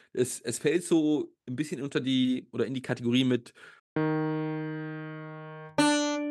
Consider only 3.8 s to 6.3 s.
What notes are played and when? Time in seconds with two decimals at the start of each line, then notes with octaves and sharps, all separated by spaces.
3.96 D#3
5.78 D4